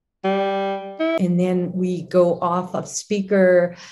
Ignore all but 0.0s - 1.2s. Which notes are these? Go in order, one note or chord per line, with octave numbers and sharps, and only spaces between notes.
G3
E4